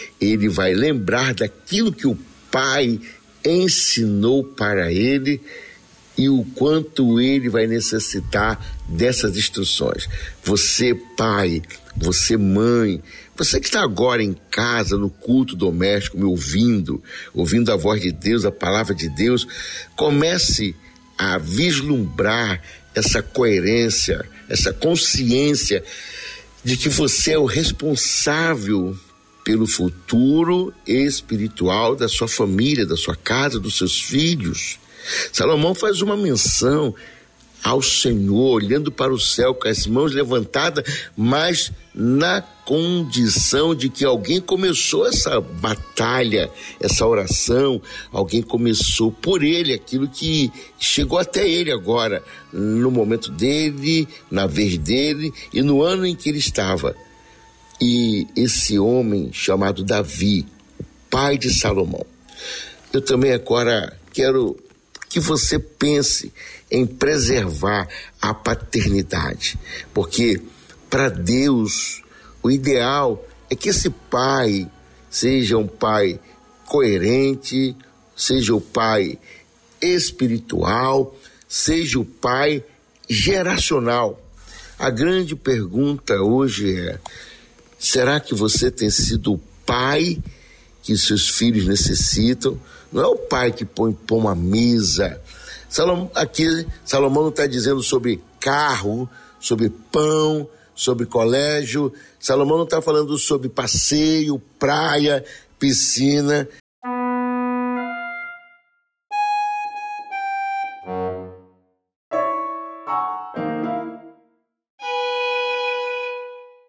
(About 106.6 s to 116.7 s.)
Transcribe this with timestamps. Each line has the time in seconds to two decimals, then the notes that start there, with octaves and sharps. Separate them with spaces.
106.83 B3
107.76 F5
109.11 G#5
109.75 G#5
110.11 G5
110.84 F#2
112.11 E4 C#5 D5 E5
112.87 F#5 G#5 A#5 C#6 E6
113.34 D#3 A#3 D#4 C5
113.62 A#3 E4 F5
114.80 B4 G#5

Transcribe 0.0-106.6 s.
ele vai lembrar daquilo que o pai ensinou para ele e o quanto ele vai necessitar dessas instruções. Você, pai, você, mãe, você que está agora em casa, no culto doméstico, me ouvindo, ouvindo a voz de Deus, a palavra de Deus, comece a vislumbrar essa coerência, essa consciência de que você é o responsável pelo futuro espiritual da sua família, da sua casa, dos seus filhos. Salomão faz uma menção ao Senhor, olhando para o céu com as mãos levantadas, mas na condição de que alguém começou essa batalha, essa oração, alguém começou por ele aquilo que chegou até ele agora, no momento dele, na vez dele e no ano em que ele estava. E esse homem chamado Davi, o pai de Salomão. Eu também agora quero que você pense em preservar a paternidade, porque para Deus o ideal é que esse pai seja um pai coerente, seja o pai espiritual, seja o pai geracional. A grande pergunta hoje é: será que você tem sido o pai que seus filhos necessitam? Não é o pai que põe pão à mesa. Salomão, aqui, Salomão está dizendo sobre carro, sobre pão, sobre colégio. Salomão não está falando sobre passeio, praia, piscina.